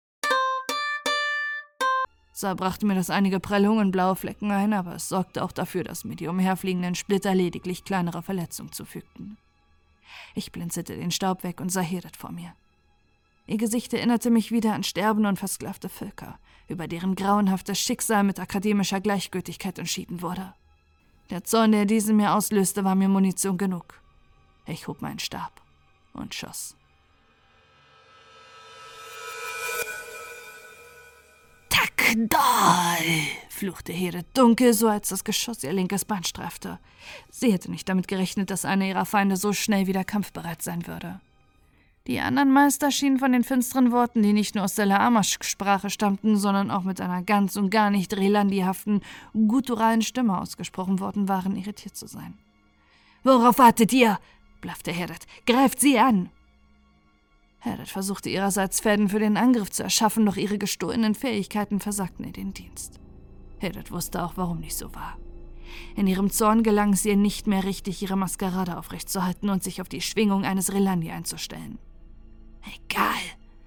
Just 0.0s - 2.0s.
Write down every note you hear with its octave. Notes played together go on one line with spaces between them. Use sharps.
D5
C5
D5
D5
C5